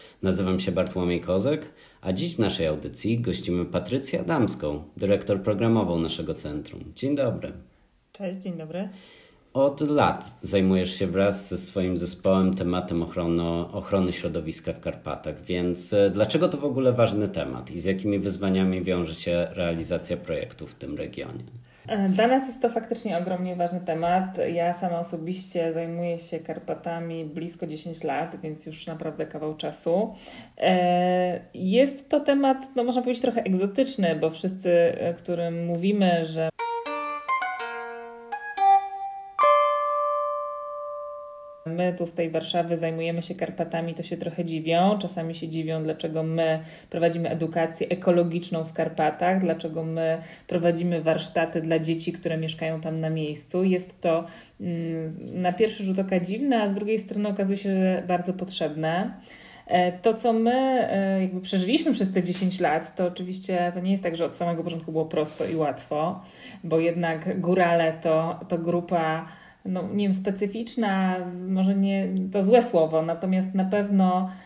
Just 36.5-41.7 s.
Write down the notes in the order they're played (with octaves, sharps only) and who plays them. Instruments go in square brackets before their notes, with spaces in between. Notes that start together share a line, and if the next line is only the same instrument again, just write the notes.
[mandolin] A#4
D4
C6
F#5
A#3
G#5
G4
[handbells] D5 C6 D6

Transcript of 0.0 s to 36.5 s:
Nazywam się Bartłomiej Kozek, a dziś w naszej audycji gościmy Patrycję Adamską, dyrektor programową naszego centrum. Dzień dobry. Cześć, dzień dobry. Od lat zajmujesz się wraz ze swoim zespołem tematem ochrony, ochrony środowiska w Karpatach, więc e, dlaczego to w ogóle ważny temat i z jakimi wyzwaniami wiąże się realizacja projektu w tym regionie? Dla nas jest to faktycznie ogromnie ważny temat. Ja sama osobiście zajmuję się Karpatami blisko 10 lat, więc już naprawdę kawał czasu. E, jest to temat, no można powiedzieć, trochę egzotyczny, bo wszyscy, e, którym mówimy, że